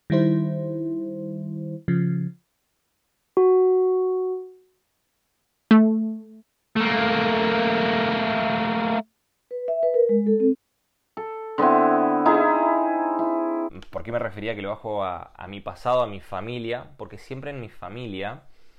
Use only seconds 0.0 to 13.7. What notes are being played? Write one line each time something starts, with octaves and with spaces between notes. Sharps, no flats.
D#3 G3 E4 C5
C#3 F3
F#4
A3
A3 A#3
B4
E5
B4
A#4
G#3
A4
C4
A4
D3 B3 C4 E4
D#4 E4 G#4 A#5
E4